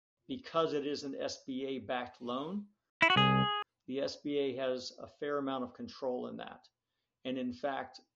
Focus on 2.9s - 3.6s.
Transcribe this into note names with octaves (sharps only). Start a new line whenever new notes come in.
E4
F#4
C2 G#4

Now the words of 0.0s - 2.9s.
Because it is an SBA backed loan,